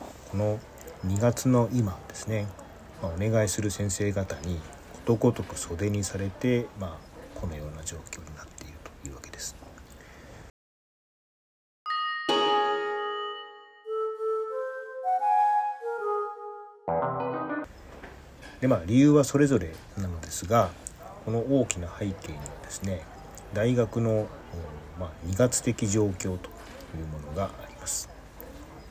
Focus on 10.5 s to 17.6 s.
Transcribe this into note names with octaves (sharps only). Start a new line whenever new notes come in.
D#6 A#6
G#4 A#4 C#5 F#7
A4
A4
C5
F#5
G#5
A#4
G#4
E2
C3
B4
D#4
D4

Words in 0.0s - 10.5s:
この 2月の今ですね まあ、お願いする先生方にことごとく袖にされて、まあ、このような状況になっているというわけです。